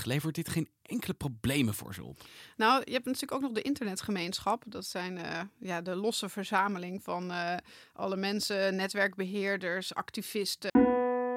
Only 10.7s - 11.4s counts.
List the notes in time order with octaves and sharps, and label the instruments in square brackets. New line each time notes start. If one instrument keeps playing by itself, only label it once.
[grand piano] B3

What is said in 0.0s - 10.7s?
Levert dit geen enkele problemen voor ze op? Nou, je hebt natuurlijk ook nog de internetgemeenschap. Dat zijn uh, ja, de losse verzameling van uh, alle mensen, netwerkbeheerders, activisten.